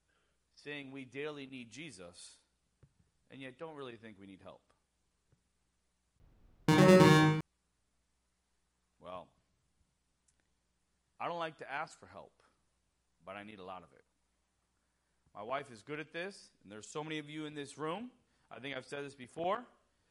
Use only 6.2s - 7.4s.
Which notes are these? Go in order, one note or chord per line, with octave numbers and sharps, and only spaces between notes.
D#3
F#3
F#3
D#3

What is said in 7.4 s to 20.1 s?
Well, I don't like to ask for help, but I need a lot of it. My wife is good at this, and there's so many of you in this room. I think I've said this before.